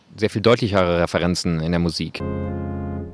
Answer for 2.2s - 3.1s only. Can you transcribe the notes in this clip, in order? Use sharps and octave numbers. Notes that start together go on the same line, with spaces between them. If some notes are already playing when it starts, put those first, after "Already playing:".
Already playing: F2 C#3 F3 G#3 C5
F4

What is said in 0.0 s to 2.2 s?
sehr viel deutlichere Referenzen in der Musik.